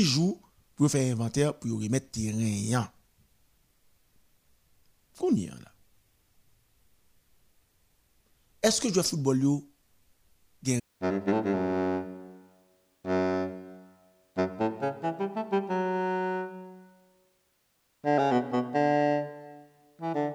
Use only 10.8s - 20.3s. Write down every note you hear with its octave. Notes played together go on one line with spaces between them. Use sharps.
F#2
G2
G2
A2
G2
F#2
F#2
F#2
A2
C#3
E3
G3
A3
G3
F#3
D3
C#3
B2
B2
D3
E3
D3